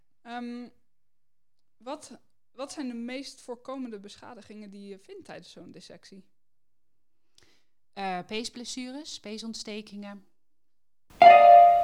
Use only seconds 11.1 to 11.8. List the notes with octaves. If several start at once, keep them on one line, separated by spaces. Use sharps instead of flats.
D5 D#5 F5